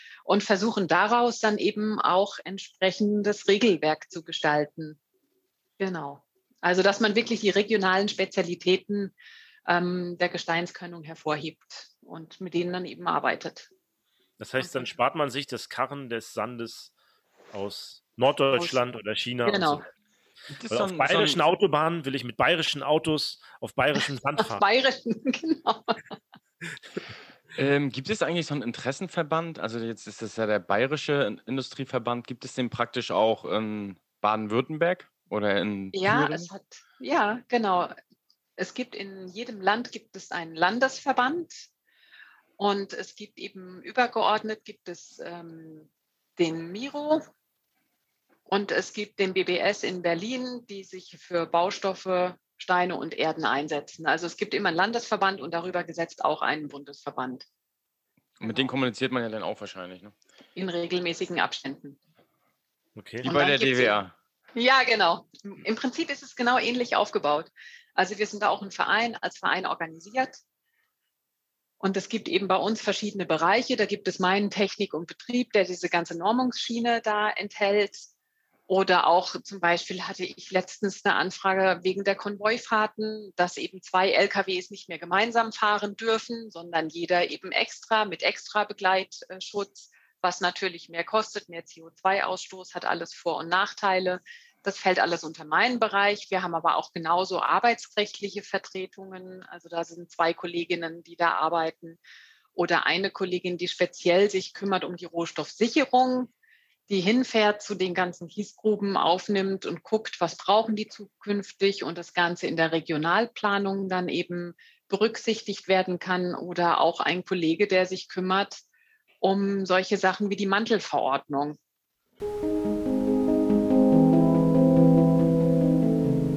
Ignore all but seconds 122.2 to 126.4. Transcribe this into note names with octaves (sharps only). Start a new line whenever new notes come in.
G#4
D#4
G#3
C4
G#4
D#4
G#3
C4
E3
E4
E3
C4
E3
E4
E3
C4
D#4
A3
C#3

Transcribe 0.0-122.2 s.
und versuchen daraus dann eben auch entsprechendes Regelwerk zu gestalten. Genau. Also, dass man wirklich die regionalen Spezialitäten ähm, der Gesteinskönnung hervorhebt und mit denen dann eben arbeitet. Das heißt, dann spart man sich das Karren des Sandes aus Norddeutschland aus, oder China. Genau. So. Weil auf bayerischen so Autobahnen will ich mit bayerischen Autos auf bayerischem Sand fahren. Auf bayerischen, genau. Ähm, gibt es eigentlich so einen Interessenverband? Also jetzt ist das ja der bayerische Industrieverband. Gibt es den praktisch auch in Baden-Württemberg oder in Ja, es hat, ja, genau. Es gibt in jedem Land gibt es einen Landesverband und es gibt eben übergeordnet gibt es ähm, den Miro, und es gibt den BBS in Berlin, die sich für Baustoffe, Steine und Erden einsetzen. Also es gibt immer einen Landesverband und darüber gesetzt auch einen Bundesverband. Und mit denen kommuniziert man ja dann auch wahrscheinlich, ne? In regelmäßigen Abständen. Okay. Wie bei der DWA. Ja, genau. Im Prinzip ist es genau ähnlich aufgebaut. Also wir sind da auch ein Verein, als Verein organisiert. Und es gibt eben bei uns verschiedene Bereiche. Da gibt es meinen Technik und Betrieb, der diese ganze Normungsschiene da enthält. Oder auch zum Beispiel hatte ich letztens eine Anfrage wegen der Konvoifahrten, dass eben zwei LKWs nicht mehr gemeinsam fahren dürfen, sondern jeder eben extra mit extra Begleitschutz, was natürlich mehr kostet, mehr CO2-Ausstoß, hat alles Vor- und Nachteile. Das fällt alles unter meinen Bereich. Wir haben aber auch genauso arbeitsrechtliche Vertretungen. Also da sind zwei Kolleginnen, die da arbeiten oder eine Kollegin, die speziell sich kümmert um die Rohstoffsicherung die hinfährt zu den ganzen Kiesgruben, aufnimmt und guckt, was brauchen die zukünftig und das Ganze in der Regionalplanung dann eben berücksichtigt werden kann oder auch ein Kollege, der sich kümmert um solche Sachen wie die Mantelverordnung.